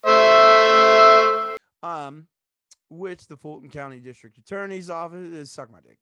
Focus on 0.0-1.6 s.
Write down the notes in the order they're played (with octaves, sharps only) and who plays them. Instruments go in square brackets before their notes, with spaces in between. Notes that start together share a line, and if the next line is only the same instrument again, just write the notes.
[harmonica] A3 C5 E5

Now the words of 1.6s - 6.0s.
Um, which the Fulton County District Attorney's Office is suck my dick.